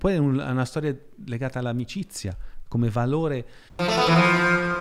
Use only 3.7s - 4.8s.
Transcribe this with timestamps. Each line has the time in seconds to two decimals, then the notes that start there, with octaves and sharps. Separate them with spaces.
3.79 F3
3.88 A3
3.97 B3
4.07 E3
4.16 F3